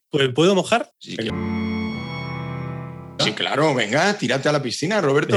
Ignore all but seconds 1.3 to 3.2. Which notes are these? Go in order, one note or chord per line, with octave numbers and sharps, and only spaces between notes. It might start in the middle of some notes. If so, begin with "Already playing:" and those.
Already playing: F#2 D3 F3 A3
C#6
F2 C3 E3 G3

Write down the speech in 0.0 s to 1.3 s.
¿Puedo mojar? Sí,